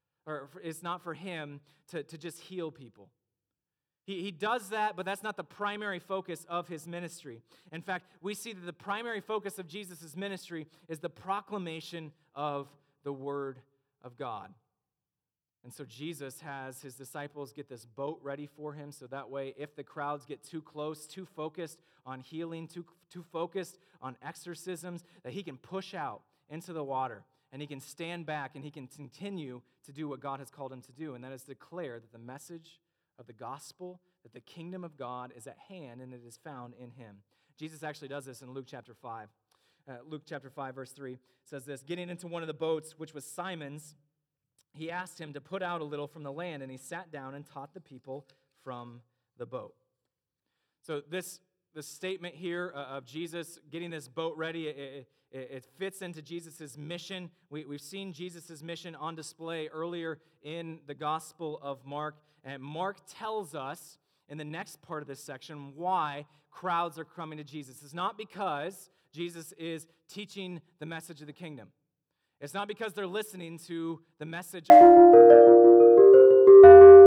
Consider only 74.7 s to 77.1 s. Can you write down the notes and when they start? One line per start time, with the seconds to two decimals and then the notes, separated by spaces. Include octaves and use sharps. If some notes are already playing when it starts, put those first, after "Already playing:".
Already playing: D#4 D5 F5
74.81 F4
74.97 F4
75.13 A#4
75.30 D5
75.47 F4
75.64 F4
75.80 A#4
75.98 G4
76.14 C5
76.31 C5
76.47 G4
76.63 G4 F5
76.81 G4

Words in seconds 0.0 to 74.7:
or it's not for him to, to just heal people. He, he does that, but that's not the primary focus of his ministry. In fact, we see that the primary focus of Jesus' ministry is the proclamation of the Word of God. And so Jesus has his disciples get this boat ready for him so that way, if the crowds get too close, too focused on healing, too, too focused on exorcisms, that he can push out into the water and he can stand back and he can continue to do what God has called him to do. And that is declare that the message of the gospel, that the kingdom of God is at hand and it is found in him. Jesus actually does this in Luke chapter 5. Uh, Luke chapter 5, verse 3 says this Getting into one of the boats, which was Simon's, he asked him to put out a little from the land, and he sat down and taught the people from the boat. So, this, this statement here uh, of Jesus getting this boat ready, it, it, it fits into Jesus' mission. We, we've seen Jesus' mission on display earlier in the Gospel of Mark. And Mark tells us in the next part of this section why crowds are coming to Jesus. It's not because Jesus is teaching the message of the kingdom. It's not because they're listening to the message